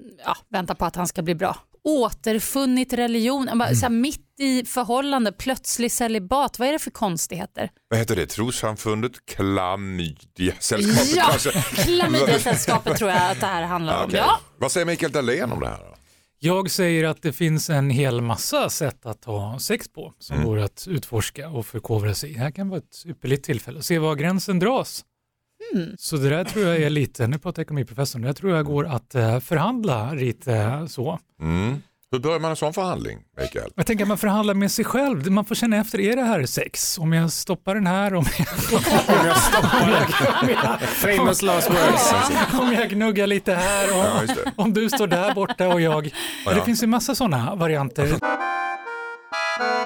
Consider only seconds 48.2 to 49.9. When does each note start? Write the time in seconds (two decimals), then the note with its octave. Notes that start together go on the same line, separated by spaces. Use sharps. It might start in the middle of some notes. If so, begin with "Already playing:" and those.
48.22 C4 D4 D#4 B4
48.40 F4 G5
48.86 A#4
49.33 E5 G#5 B5 D6 D#6 F6
49.60 A3 B3 B4 F#5 F6